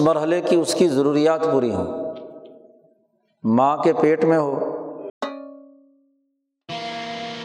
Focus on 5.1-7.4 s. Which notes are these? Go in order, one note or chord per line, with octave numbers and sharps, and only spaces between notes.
C#4 D5 D#5
E3 A#3 F5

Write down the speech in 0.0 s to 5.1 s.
مرحلے کی اس کی ضروریات پوری ہوں۔ ماں کے پیٹ میں ہو،